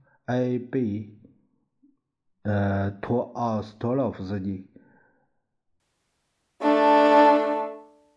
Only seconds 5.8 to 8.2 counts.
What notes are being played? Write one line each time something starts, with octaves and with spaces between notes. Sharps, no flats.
A3 D4